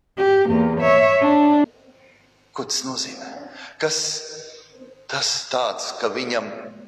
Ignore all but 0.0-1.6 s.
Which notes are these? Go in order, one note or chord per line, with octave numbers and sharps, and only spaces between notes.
G4
E2 A#3
C#5 E5
D4